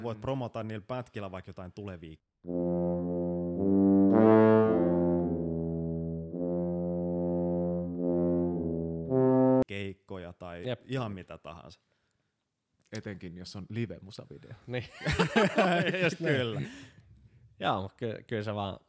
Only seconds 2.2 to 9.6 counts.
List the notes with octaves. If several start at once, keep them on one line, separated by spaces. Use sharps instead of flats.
F2
F2
G2
A2
F2
E2
F2
F2
E2
C3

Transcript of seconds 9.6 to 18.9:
keikkoja tai Jep. ihan mitä tahansa. Etenkin, jos on live-musavideo. Niin. Just niin. Kyllä. Joo, mutta ky- kyllä se vaan,